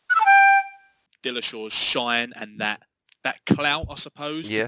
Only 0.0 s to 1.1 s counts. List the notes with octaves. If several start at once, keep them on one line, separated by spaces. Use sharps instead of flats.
F#6
E6
A5
G5